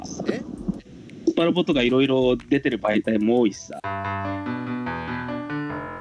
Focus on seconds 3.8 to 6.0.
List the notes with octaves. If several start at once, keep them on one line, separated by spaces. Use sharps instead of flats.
G2
G2
D4
B2
B2
E2
B2
D4
D3
F1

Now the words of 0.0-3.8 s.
スパロボとかいろいろ出てる媒体も多いしさ。